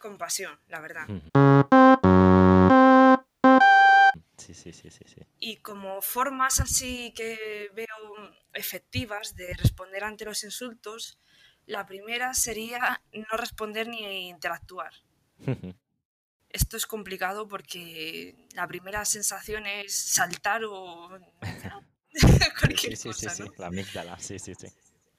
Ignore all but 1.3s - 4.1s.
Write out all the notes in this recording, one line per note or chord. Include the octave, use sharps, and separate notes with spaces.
C#3
C4
F#2
C4
C4
G5